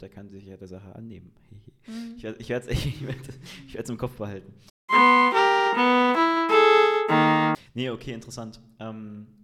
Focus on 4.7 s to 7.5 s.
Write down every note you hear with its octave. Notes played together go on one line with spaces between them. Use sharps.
B3 C6
G4 A#4
B3
E4
G#4 A4
D#3 A#3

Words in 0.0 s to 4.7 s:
Der kann sich ja der Sache annehmen. Ich werde ich werd's, ich werd's, ich im Kopf behalten.